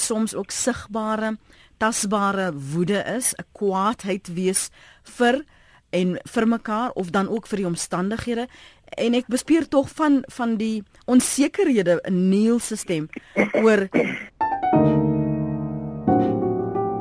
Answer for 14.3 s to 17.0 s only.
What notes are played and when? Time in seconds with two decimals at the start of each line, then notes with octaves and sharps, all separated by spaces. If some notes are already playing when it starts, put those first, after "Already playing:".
14.41 A5
14.51 G5
14.63 F#5
14.73 D#2 D3 A3 D#4 D#5
16.07 A#1 A2 F#3 C4 F#4 F#5
16.25 G4
16.42 F#4
16.58 G4
16.75 G4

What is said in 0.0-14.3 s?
soms ook sigbare, tasbare woede is, 'n kwaadheid wees vir en vir mekaar of dan ook vir die omstandighede en ek bespeer tog van van die onsekerhede in Neil se stem oor